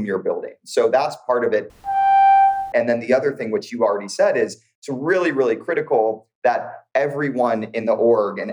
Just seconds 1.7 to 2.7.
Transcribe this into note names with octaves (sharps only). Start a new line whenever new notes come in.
G5